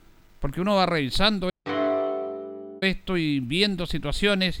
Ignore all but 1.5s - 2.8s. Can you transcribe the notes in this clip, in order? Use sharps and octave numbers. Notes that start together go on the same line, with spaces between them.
G2 G3 A3 E4 F#5 C6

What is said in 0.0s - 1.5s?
Porque uno va revisando